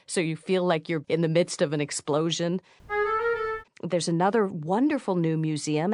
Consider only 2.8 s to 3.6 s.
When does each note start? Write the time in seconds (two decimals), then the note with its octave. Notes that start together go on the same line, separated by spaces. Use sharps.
2.90 G#4
3.04 A4
3.19 A#4
3.34 A4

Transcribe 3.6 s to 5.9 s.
There's another wonderful new museum.